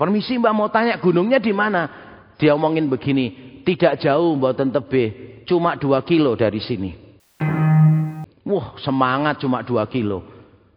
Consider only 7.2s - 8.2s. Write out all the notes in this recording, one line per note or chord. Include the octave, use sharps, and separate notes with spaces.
D#3
F#2
D#3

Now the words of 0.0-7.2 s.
Permisi Mbah mau tanya gunungnya di mana? Dia omongin begini, tidak jauh mboten tebe, cuma dua kilo dari sini.